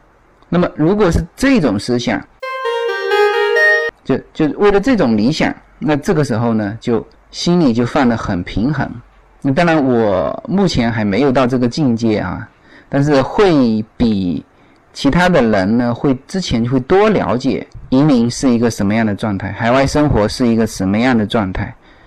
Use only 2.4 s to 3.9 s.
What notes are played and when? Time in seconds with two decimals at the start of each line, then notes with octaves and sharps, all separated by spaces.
2.43 C5
2.65 A#4
2.88 G4
3.11 G#4
3.33 A#4
3.56 D#5